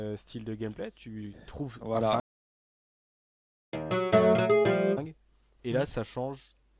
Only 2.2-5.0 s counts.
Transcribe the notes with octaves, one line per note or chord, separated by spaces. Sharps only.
D#2
F#3
F#2 F#3 A3
F3 F#3
G#4
F3 G3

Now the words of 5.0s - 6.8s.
un et là ça change